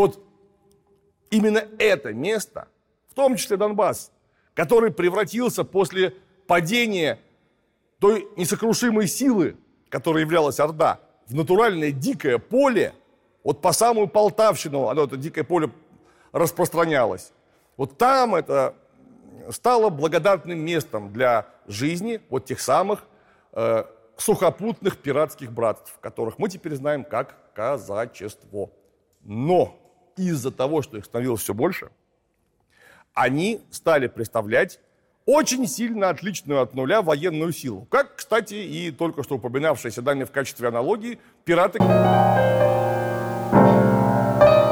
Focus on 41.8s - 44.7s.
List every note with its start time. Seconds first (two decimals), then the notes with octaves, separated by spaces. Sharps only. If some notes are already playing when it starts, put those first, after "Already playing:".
Already playing: A#2 F#3 A3
41.90 D#5
42.04 F#5
42.13 G5
42.36 C5
42.60 D5
43.53 C2 A#2 A3 C4
44.41 D5
44.46 D#5